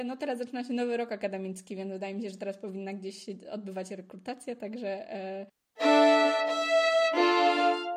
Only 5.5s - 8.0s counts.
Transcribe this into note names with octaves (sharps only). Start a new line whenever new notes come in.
D4 A4 E5
E5
D4 F4 A4
F5